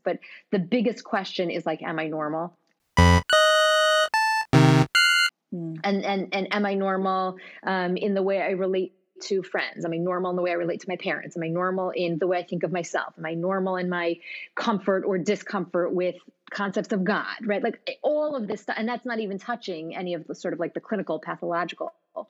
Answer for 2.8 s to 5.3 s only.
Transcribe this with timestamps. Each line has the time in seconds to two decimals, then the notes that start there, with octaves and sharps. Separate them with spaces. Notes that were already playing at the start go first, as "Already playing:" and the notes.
2.97 F2 B5
3.30 D#5 F#6
4.14 A5
4.53 C3 D#3
4.95 F6 F#6 C7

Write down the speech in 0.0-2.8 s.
but the biggest question is like, am I normal?